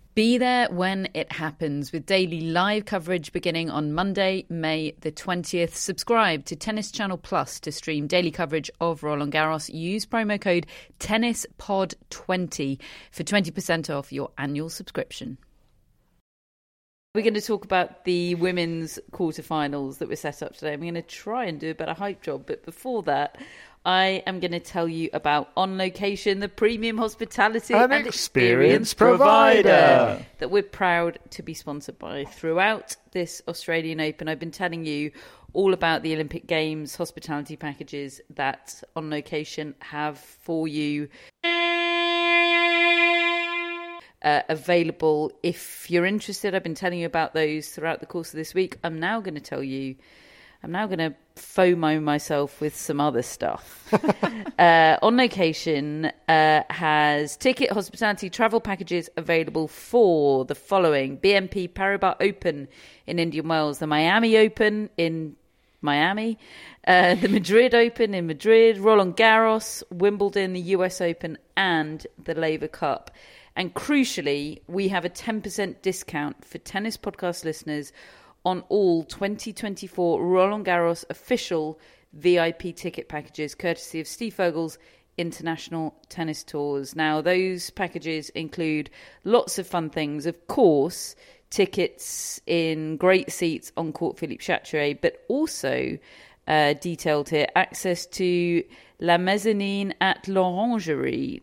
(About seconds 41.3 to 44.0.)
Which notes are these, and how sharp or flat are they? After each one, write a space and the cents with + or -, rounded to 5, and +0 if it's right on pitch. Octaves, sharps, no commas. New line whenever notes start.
F4 -30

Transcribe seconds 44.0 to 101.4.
uh, available. If you're interested, I've been telling you about those throughout the course of this week. I'm now going to tell you. I'm now going to FOMO myself with some other stuff. uh, on location uh, has ticket, hospitality, travel packages available for the following BNP Paribas Open in Indian Wells, the Miami Open in Miami, uh, the Madrid Open in Madrid, Roland Garros, Wimbledon, the US Open, and the Laver Cup. And crucially, we have a 10% discount for tennis podcast listeners on all 2024 Roland Garros official VIP ticket packages, courtesy of Steve Furgal's International Tennis Tours. Now, those packages include lots of fun things. Of course, tickets in great seats on Court Philippe Chatrier, but also uh, detailed here access to La Mezzanine at L'Orangerie.